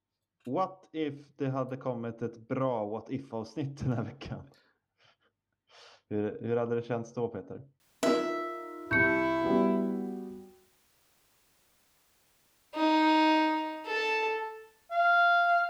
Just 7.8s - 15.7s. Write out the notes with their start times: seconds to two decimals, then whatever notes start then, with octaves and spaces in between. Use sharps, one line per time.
8.03 D#4 F4 A#4 E5
8.91 C2 E4 A5 C#6 G6 C#7
9.41 G3 B3 F#4
12.75 D#4
13.86 A4
14.91 F5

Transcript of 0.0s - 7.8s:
What if det hade kommit ett bra What if-avsnitt den här veckan? Hur, hur hade det känts då Peter?